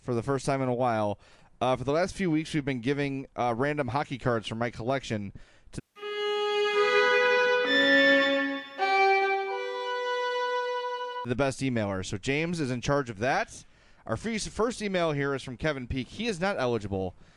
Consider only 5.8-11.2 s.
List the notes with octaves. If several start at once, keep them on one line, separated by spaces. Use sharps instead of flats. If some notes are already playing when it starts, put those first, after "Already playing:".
G#4
B4
C#4 A6
G4
B4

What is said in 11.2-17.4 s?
the best emailer. So James is in charge of that. Our first email here is from Kevin Peak. He is not eligible